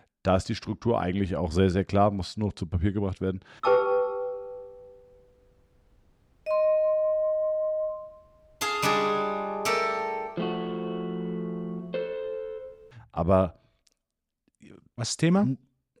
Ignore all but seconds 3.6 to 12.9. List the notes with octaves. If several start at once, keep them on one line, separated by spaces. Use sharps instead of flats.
G4 B4 G5 A5 D6 E6
D#5 C6
G#4 F5 A5 C6
G3 G#3 D4 F4 G#4
A3 G4 A4 A#4
F3 A3 F#4
A4 C5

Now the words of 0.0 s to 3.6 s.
da ist die Struktur eigentlich auch sehr, sehr klar, muss nur noch zu Papier gebracht werden.